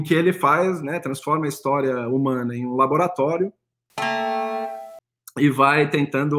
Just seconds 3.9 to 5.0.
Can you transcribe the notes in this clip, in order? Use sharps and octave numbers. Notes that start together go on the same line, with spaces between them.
A3 A#3 E5 G5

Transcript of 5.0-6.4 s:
e vai tentando